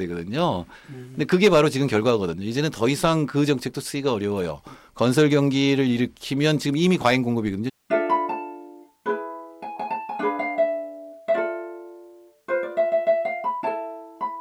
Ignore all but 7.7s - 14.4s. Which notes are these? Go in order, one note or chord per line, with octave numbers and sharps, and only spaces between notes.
D4 F4 A4 E5
B5
A5
E4 G#4 B4
G#5
G#5
A5
G#5
D4 G#4 B4 F5
F5
E5
E5
F4 A4 D5
F4 B4 C5
D5
E5
E5
E5
F5
B5
E4 A4 A5
B5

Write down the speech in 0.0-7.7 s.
되거든요. 근데 그게 바로 지금 결과거든요. 이제는 더 이상 그 정책도 쓰기가 어려워요. 건설 경기를 일으키면 지금 이미 과잉 공급이거든요,